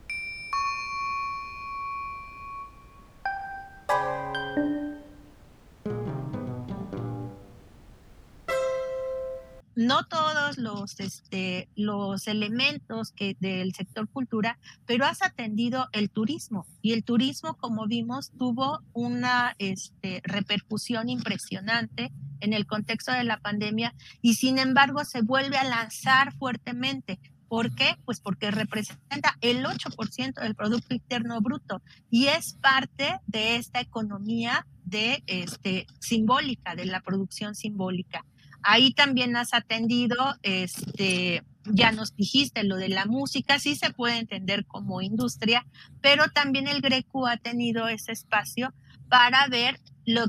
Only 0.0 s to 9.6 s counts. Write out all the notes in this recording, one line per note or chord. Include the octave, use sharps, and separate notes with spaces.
D7
C#6
G5
C#3 C5 D5 G5 G#5 B5
G6
D4
A#2 G#3
C3 D#3 G3
G#2 G3 B3
B2
A1 G3
G2 A#2
C5 E5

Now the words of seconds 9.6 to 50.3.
no todos los, este, los elementos que, del sector cultura, pero has atendido el turismo y el turismo, como vimos, tuvo una este, repercusión impresionante en el contexto de la pandemia y sin embargo se vuelve a lanzar fuertemente. ¿Por qué? Pues porque representa el 8% del Producto Interno Bruto y es parte de esta economía de este, simbólica, de la producción simbólica. Ahí también has atendido, este, ya nos dijiste lo de la música, sí se puede entender como industria, pero también el Greco ha tenido ese espacio para ver lo